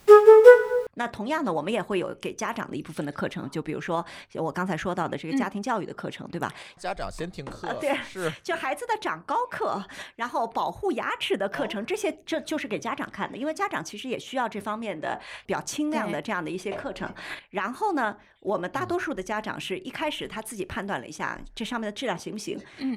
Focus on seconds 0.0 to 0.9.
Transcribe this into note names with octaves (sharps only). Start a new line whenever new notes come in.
G#4
A4
B4